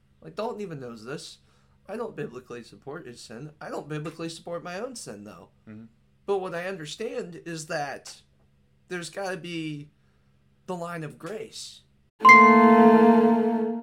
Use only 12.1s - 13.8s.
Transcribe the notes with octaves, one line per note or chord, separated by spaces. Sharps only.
A3 A#3 C6 C7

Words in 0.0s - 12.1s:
like Dalton even knows this. I don't biblically support his sin. I don't biblically support my own sin, though. Mhm. But what I understand is that there's got to be the line of grace,